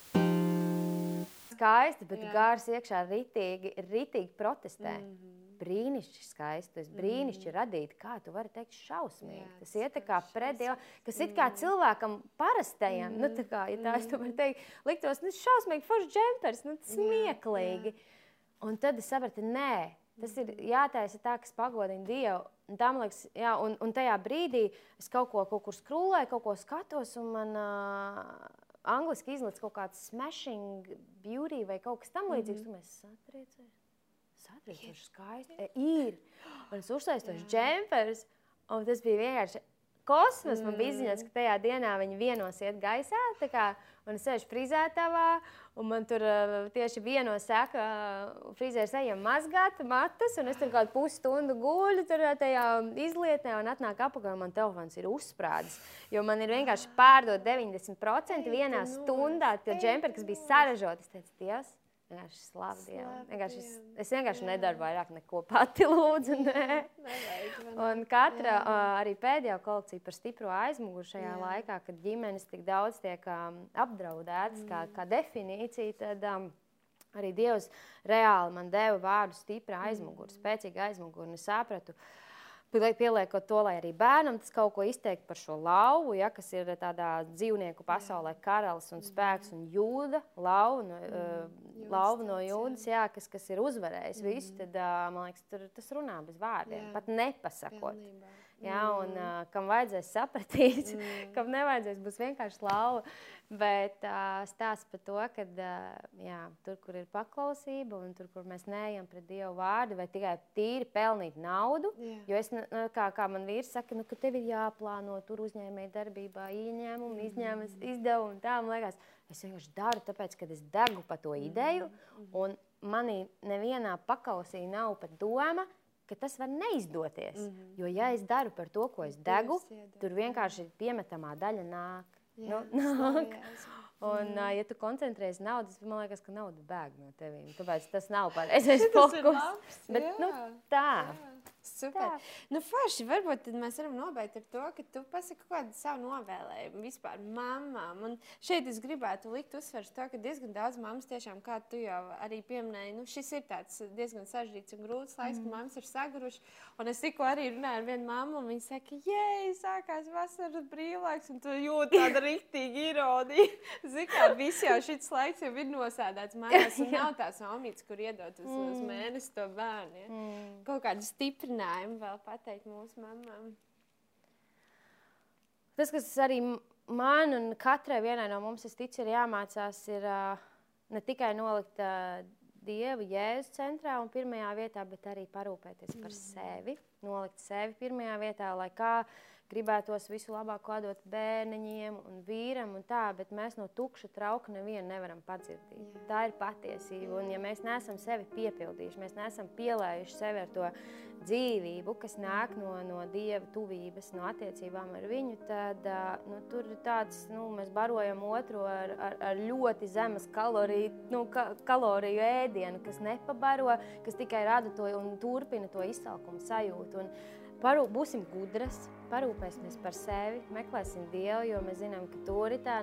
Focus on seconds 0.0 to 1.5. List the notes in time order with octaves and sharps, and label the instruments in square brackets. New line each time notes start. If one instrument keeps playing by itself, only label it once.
[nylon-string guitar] F3 D#4 G4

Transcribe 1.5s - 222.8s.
skaisti, bet jā. gārs iekšā ritīgi, ritīgi protestē. Mm -hmm. Brīnišķīgi skaisti, tas brīnišķīgi mm. radīt, kā tu vari teikt, šausmīgi. Jā, tas iet kā pretdievu, kas mm. it kā cilvēkam parastajam, mm. nu tā kā, ja tā es to varu teikt, liktos, nu šausmīgi foršs džempers, nu smieklīgi. Jā, jā. Un tad es sapratu, nē, tas ir jātaisa tā, kas pagodina Dievu. Un, tam, liekas, jā, un, un tajā brīdī es kaut ko kaut kur skrūlēju, kaut ko skatos, un man uh, angliski izlaiž kaut kāds smashing beauty vai kaut kas tamlīdzīgs, mm -hmm. tad mēs satriecējam. Satriecoši skaisti. E, ir. Un es uzsaistu tos džempers, un tas bija vienkārši kosmos. Man bija ziņas, ka tajā dienā viņi vienos iet gaisā. Kā, un es sēžu frizētavā, un man tur uh, tieši vienos saka, uh, frizērs ejam mazgāt matus, un es tur kādu pusstundu guļu tur tajā izlietnē, un atnāk apakaļ, un man telefons ir uzsprādzis. Jo man ir vienkārši pārdot 90% vienā stundā, tie džemperi, kas bija saražoti. Es teicu, Dievs! Vienkārši slavu Dievu. Vienkārši es, es vienkārši jā. nedaru vairāk neko pati lūdzu. Nē. Nevajag, un katra jā. arī pēdējā kolekcija par stipro aizmuguri šajā jā. laikā, kad ģimenes tik daudz tiek um, apdraudētas mm. kā, kā definīcija, tad um, arī Dievs reāli man deva vārdu stipra aizmuguri, mm. spēcīga aizmuguri. Un es sapratu, uh, pieliekot to, lai arī bērnam tas kaut ko izteikt par šo lauvu, ja, kas ir tādā dzīvnieku pasaulē, karalis un spēks un jūda, lauva no, mm. lauva no jūdas, jā, kas, kas ir uzvarējis mm. visu, tad, uh, man liekas, tur, tas runā bez vārdiem, jā. pat nepasakot. Pilnībā. Ja, un, uh, kam vajadzēs sapratīt, mm. kam nevajadzēs, būs vienkārši lauva. Bet uh, stāsts par to, ka uh, jā, tur, kur ir paklausība un tur, kur mēs neejam pret Dievu vārdu, vai tikai tīri pelnīt naudu. Yeah. Jo es, nu, kā, kā man vīrs saka, nu, ka tev ir jāplāno tur uzņēmēji darbībā ieņēmumi, mm. izņēmums, izdevumi. Tā man liekas, es vienkārši daru, tāpēc, ka es degu pa to ideju. Mm. Un manī nevienā pakausī nav pat doma ka tas var neizdoties. Mm -hmm. Jo, ja es daru par to, ko es degu, tur vienkārši piemetamā daļa nāk. Jā, nu, nāk. Un, mm. uh, ja tu koncentrējies uz naudu, tad man liekas, ka nauda bēg no tevis. Tāpēc tas nav pareizais fokus. Bet, nu, tā. Jā. Super. Tā. Nu, forši, varbūt mēs varam nobeigt ar to, ka tu pasaki kādu savu novēlējumu vispār mamām. Un šeit es gribētu likt uzsvers to, ka diezgan daudz mammas tiešām, kā tu jau arī pieminēji, nu, šis ir tāds diezgan sažģīts un grūts laiks, mm. kad mammas ir saguruši. Un es tikko arī runāju ar vienu mammu, un viņa saka, jē, sākās vasaras brīvlaiks, un tu jūti tādu rīktīgu ironiju. Zini, kā viss jau šis laiks jau ir nosēdēts mājās, un nav tās omītes, kur iedot uz, mm. uz mēnesi to bērnu. Ja? Mm. Kaut kādu stiprinājumu vēl pateikt mūsu mamām? Tas, kas arī man un katrai vienai no mums, es ticu, ir jāmācās, ir uh, ne tikai nolikt uh, Dievu jēzus centrā un pirmajā vietā, bet arī parūpēties par sevi, nolikt sevi pirmajā vietā, lai kā gribētos visu labāko dot bērniņiem un vīram, un tā, bet mēs no tukša trauka nevienu nevaram padzirdīt. Jā. Tā ir patiesība. Un, ja mēs neesam sevi piepildījuši, mēs neesam pielējuši sevi ar to dzīvību, kas nāk no, no dieva tuvības, no attiecībām ar viņu, tad nu, tur ir tāds, nu, mēs barojam otru ar, ar, ar ļoti zemes kaloriju, nu, ka, kaloriju ēdienu, kas nepabaro, kas tikai rada to un turpina to izsalkumu sajūtu. Un, Parū, būsim gudras, parūpēsimies par sevi, meklēsim Dievu, jo mēs zinām, ka tur ir tā